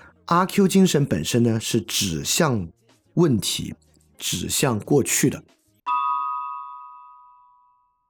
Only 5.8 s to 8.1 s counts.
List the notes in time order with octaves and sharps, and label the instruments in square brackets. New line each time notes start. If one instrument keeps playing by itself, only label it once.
[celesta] B5 C#6 D#6 E7